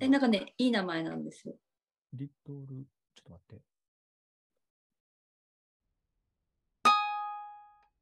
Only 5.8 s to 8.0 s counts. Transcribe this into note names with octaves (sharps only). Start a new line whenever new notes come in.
G#5 D#6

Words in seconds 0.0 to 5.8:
え、なんかね、いい名前なんですよ。リトル、ちょっと待って。